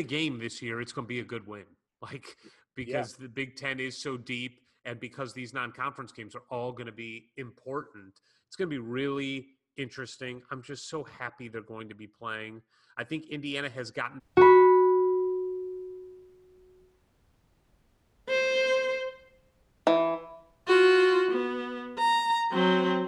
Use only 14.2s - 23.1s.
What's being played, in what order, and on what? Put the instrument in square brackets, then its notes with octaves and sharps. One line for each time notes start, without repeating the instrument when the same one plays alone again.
[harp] F#4 B5
[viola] C5
[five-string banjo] E3
[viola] F4 F#4
B3
A#5
F#3 C4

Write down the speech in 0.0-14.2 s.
game this year, it's going to be a good win. Like, because the Big Ten is so deep and because these non conference games are all going to be important, it's going to be really interesting. I'm just so happy they're going to be playing. I think Indiana has gotten